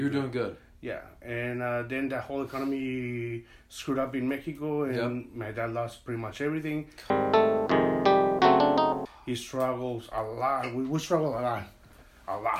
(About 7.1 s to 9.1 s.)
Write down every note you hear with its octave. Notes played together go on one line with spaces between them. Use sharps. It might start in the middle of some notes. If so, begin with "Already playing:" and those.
Already playing: G#2 D#3 G3 C4
A3 A4
F2 C3 D#3 G#3
G3 G4
C#3 F#3 A3 C4 F#4
D4
D#4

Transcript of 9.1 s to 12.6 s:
He struggles a lot. We, we struggle a lot, a lot.